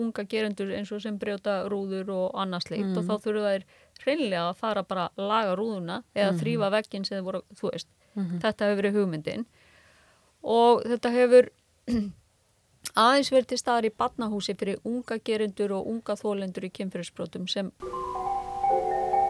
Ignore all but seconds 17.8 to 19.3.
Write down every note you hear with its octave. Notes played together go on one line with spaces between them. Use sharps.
F#4 B4 D6
C6
B5
F#5
G5
G5
F#4 A4 C5 F#5
F#5
E5
F#5
G5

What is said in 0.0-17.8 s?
unga gerendur eins og sem brjóta rúður og annars leitt og þá þurfa þær hreinlega að fara bara að laga rúðuna eða þrýfa vegginn sem þið voru, þú veist, þetta hefur verið hugmyndin. Og þetta hefur aðeins verið til staðar í badnahúsi fyrir unga gerendur og unga þólendur í kynfyrirsbrotum sem